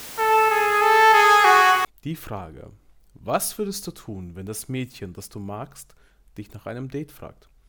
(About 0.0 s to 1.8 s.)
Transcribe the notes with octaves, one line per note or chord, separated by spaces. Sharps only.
A4
G#4
A4
G#4
F#4